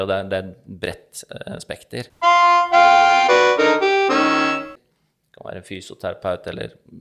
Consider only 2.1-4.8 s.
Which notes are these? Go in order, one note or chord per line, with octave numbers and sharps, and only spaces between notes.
F5 C6
F4 F5 G5
F#4 B4 D5
D3 D#4 A#4
G4
D#3 C#4 E6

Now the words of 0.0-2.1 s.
Og det er, det er et bredt eh, spekter.